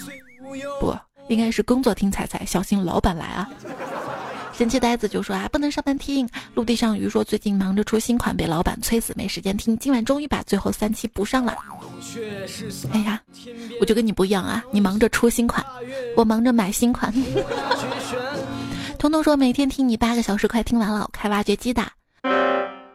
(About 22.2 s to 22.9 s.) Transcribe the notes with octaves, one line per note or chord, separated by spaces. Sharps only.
A#2 F#3 G3 C4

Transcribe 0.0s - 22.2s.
不，应该是工作听彩彩，小心老板来啊！神奇呆子就说啊，不能上班听。陆地上鱼说最近忙着出新款，被老板催死，没时间听。今晚终于把最后三期补上了。哎呀，我就跟你不一样啊，你忙着出新款，我忙着买新款。彤彤说每天听你八个小时，快听完了，开挖掘机的。